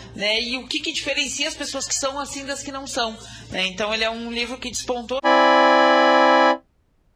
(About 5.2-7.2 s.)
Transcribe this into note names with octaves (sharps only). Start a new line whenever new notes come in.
C4 E4 D5 G#5 B5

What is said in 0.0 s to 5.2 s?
né? E o que, que diferencia as pessoas que são assim das que não são. né? Então ele é um livro que despontou